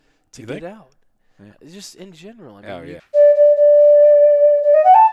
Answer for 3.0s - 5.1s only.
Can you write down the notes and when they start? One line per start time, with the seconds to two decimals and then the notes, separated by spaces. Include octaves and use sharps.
3.14 D5
3.35 D5
3.56 D5
4.63 D5
4.74 D#5
4.84 F#5
4.94 A5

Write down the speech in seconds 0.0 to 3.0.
to you get think? out. Yeah. Just in general, I mean, oh, you yeah.